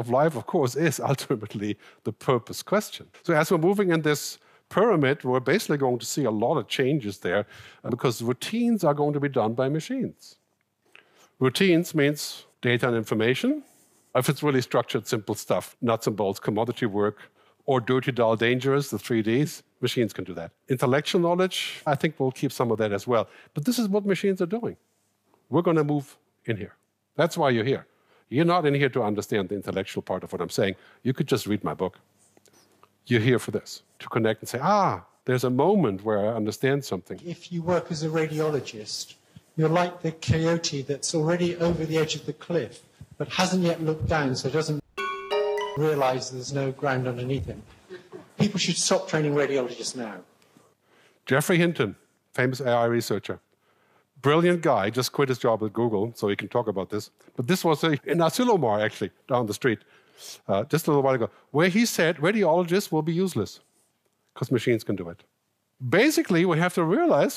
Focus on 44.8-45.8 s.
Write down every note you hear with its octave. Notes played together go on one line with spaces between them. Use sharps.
G4 C#6 F#6 C#7 D7
G#4 D5 D#5 G5 A#5
B5 B6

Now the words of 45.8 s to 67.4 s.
realize there's no ground underneath him. People should stop training radiologists now. Geoffrey Hinton, famous AI researcher, brilliant guy, just quit his job at Google, so he can talk about this. But this was in Asilomar, actually, down the street, uh, just a little while ago, where he said radiologists will be useless because machines can do it. Basically, we have to realize